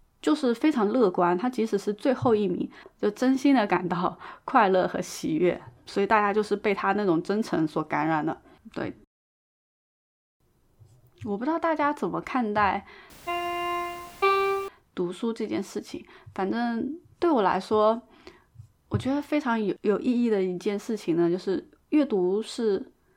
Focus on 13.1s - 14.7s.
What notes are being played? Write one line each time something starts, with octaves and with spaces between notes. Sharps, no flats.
F4
G4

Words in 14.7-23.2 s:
读书这件事情，反正对我来说，我觉得非常有有意义的一件事情呢，就是阅读是